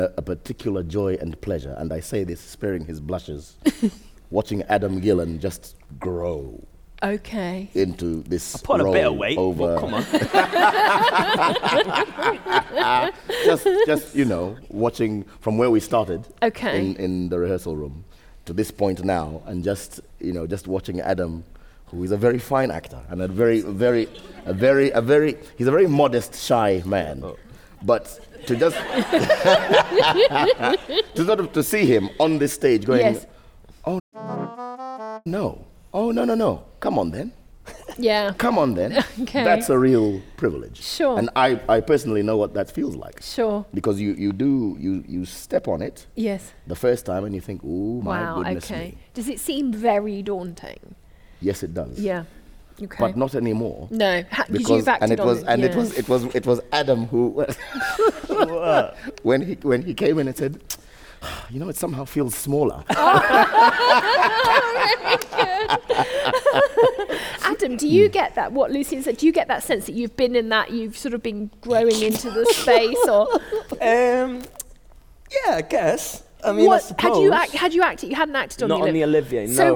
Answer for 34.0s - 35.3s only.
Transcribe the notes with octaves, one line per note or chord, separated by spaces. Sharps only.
C#3 F3 G#3 A3
B3
A#3
B3
C4
A3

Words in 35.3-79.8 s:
no oh no no no come on then Yeah. come on then Okay. that's a real privilege Sure. and I, I personally know what that feels like Sure. because you, you do you, you step on it Yes. the first time and you think, oh my wow. goodness Okay. me!" Does it seem very daunting? Yes, it does. Yeah. Okay. but not anymore. no, ha- because and it was it. and it was it was it was Adam who when he when he came in and said, "You know, it somehow feels smaller." Oh, Adam, do you get that? What Lucian said. Do you get that sense that you've been in that? You've sort of been growing into the space, or um, yeah, I guess. I mean, what? suppose. Had you act, had you acted? You hadn't acted on Not the on the Olivier. Olivier. So